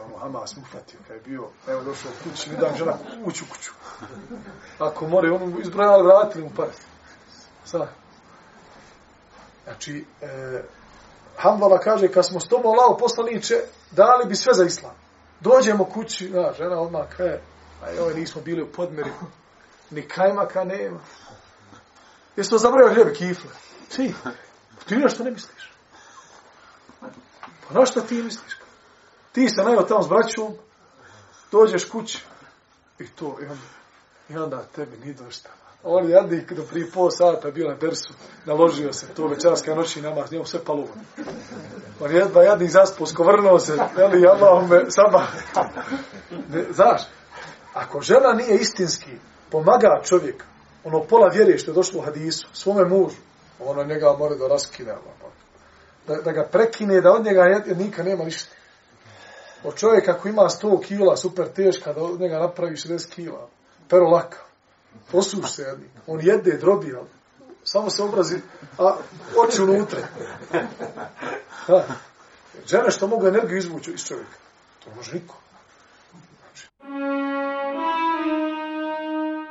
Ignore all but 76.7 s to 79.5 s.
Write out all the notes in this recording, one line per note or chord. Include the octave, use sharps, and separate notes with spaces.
C#4
E4
D#4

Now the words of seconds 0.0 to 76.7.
ono, Hamas ufatio, kaj je bio, evo došao u kući, mi dam žena ući u kuću. Ako more, ono izbrojali, vratili mu par. Sada. Znači, e, Hanbala kaže, kad smo s tobom lao poslaniče, dali bi sve za islam. Dođemo kući, na, žena odmah kaže, a joj, ovaj, nismo bili u podmeri, ni kajmaka nema. Jesi to zabravio hljebe, kifle? Ti. Ti na što ne misliš? Pa na što ti misliš? Ti se najao tamo s braćom, dođeš kući i to, i onda, i onda tebi nije došta. On je jadnik do prije pol sata bio na Bersu, naložio se to večarska noći namaz, njemu sve paluvo. On je jedva jadnik zaspo, skovrnuo se, veli, Allah me, sama. Ne, znaš, ako žena nije istinski, pomaga čovjek, ono pola vjere što je došlo u hadisu, svome mužu, ono njega mora da raskine, ono, ono, da, da ga prekine, da od njega nikad nema ništa. Od čovjeka ako ima 100 kila, super teška, da od njega napravi 60 kila, pero laka, posuš se jedni, on jede, drobi, ali samo se obrazi, a oči unutra. Da. Žene što mogu energiju izvući iz čovjeka, to može niko. Znači,